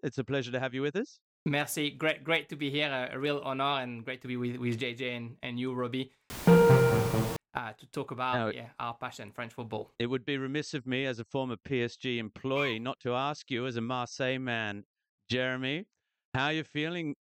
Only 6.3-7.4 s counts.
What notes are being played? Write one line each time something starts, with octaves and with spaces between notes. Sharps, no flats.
F3 A#4
C3
A2
A2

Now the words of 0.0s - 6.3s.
It's a pleasure to have you with us. Merci. Great, great to be here. A, a real honor and great to be with, with JJ and, and you, Robbie,